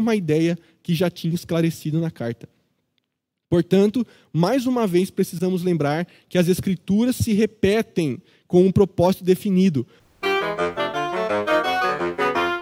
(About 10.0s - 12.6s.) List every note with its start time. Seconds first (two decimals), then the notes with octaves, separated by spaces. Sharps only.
10.23 G2 F4 G4
10.41 E3 G#3
10.58 F2
10.76 C3 F3 A3 D4
10.94 D3 F4
11.12 F#3 A3
11.30 G#2
11.47 F3 A#3 D#4
11.64 F2 F#4
11.82 D3 F#3 B3
11.99 F2
12.17 C#3 F#3 B3
12.35 F2 F4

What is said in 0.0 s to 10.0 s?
uma ideia que já tinha esclarecido na carta. Portanto, mais uma vez precisamos lembrar que as Escrituras se repetem com um propósito definido,